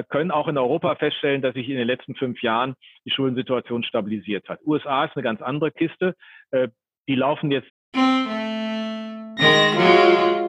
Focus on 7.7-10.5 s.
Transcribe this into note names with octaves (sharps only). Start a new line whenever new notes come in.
C4
A3
D#3 G#3 A#6
F#3 G#3 F4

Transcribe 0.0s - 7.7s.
können auch in Europa feststellen, dass sich in den letzten fünf Jahren die Schuldensituation stabilisiert hat. USA ist eine ganz andere Kiste. Äh, die laufen jetzt